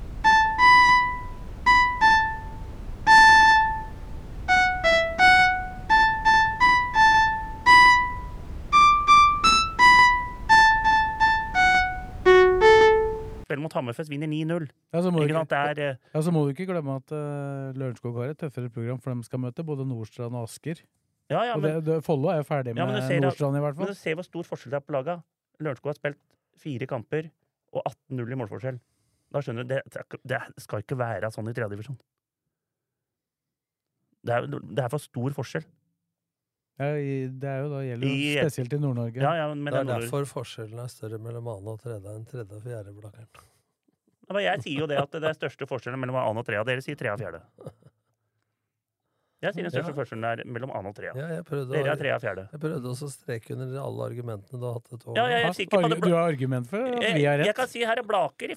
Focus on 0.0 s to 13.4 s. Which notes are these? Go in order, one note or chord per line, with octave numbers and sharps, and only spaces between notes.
A5
B5
B5
A5
A5
F#5
E5
F#5
A5
A5
B5
A5
B5
D6
D6
E6
B5
A5
A5
A5
F#5
F#4
A4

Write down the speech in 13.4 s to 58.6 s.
Spiller mot Hammerfest, vinner 9-0. Ja, eh, ja, så må du ikke glemme at uh, Lørenskog har et tøffere program, for de skal møte både Nordstrand og Asker. ja, ja, og det, det, Follo er jo ferdig Ja, med ser Nordstrand, i hvert fall. men du ser hvor stor forskjell det er på laga. Lørenskog har spilt fire kamper og 18-0 i målforskjell. Da skjønner du, det, det skal ikke være sånn i tredjedivisjon. Det er, det er for stor forskjell. Ja, i, det er jo da gjelder jo I- spesielt i Nord-Norge. Ja, ja, men Det det er er nord- derfor forskjellen er større mellom annen og tredje enn tredje og fjerde. Blakkeren. Ja, men jeg sier jo det at det er største forskjellen mellom annen og trea. Dere sier tredje og fjerde. Jeg sier den største Ja. forskjellen er mellom annen og trea. Ja, jeg prøvde, Dere er trea og fjerde. jeg prøvde også å streke under alle argumentene du har hatt et år. Ja, jeg er sikker på det. Du har argument for at Jeg, vi har jeg kan si her er Blaker i